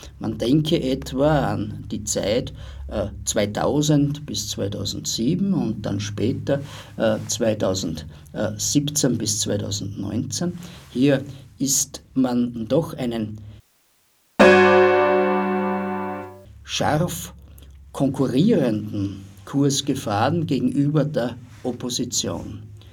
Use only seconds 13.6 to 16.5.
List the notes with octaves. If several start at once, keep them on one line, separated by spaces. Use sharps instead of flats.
G2 F#4 C5 D5 G#6 D#7